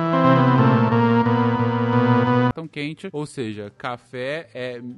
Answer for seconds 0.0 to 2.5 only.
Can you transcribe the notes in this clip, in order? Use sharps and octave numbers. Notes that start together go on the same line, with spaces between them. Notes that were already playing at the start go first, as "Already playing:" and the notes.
Already playing: E3
C4
C3
B3
A#2 A3
A#2 A#3
A#2 B3
A#2
B2
B2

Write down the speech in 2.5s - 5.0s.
tão quente. Ou seja, café é